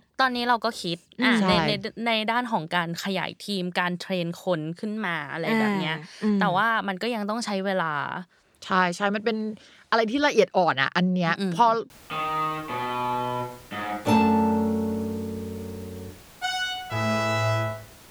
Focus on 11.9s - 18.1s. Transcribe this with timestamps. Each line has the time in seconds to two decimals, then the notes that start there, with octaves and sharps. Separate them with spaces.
12.11 D#3
12.69 B2
13.72 G#2
14.05 F#2 A3 D4 A#4 A5
16.42 F#5
16.91 A2 G#4 B4 E5